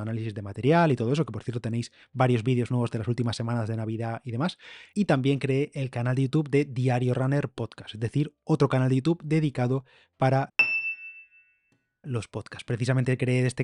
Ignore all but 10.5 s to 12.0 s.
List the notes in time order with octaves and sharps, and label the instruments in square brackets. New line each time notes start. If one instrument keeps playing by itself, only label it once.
[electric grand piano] E7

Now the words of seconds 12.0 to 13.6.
los podcasts. Precisamente creé este